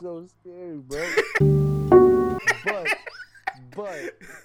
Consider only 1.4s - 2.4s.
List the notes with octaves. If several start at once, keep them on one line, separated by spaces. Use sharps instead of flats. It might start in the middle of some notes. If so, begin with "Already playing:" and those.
Already playing: D2 D3 G3 G4
F#4